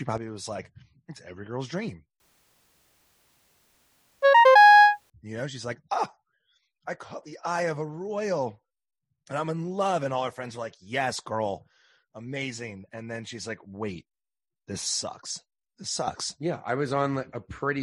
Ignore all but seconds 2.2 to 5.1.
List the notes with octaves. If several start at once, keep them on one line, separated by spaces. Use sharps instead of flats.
C#5
A#5
C5
G#5